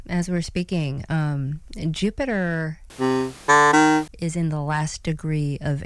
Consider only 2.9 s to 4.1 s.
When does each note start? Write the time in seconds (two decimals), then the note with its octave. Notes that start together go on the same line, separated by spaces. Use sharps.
3.00 C3
3.48 D3
3.73 D#3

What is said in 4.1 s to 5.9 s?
is in the last degree of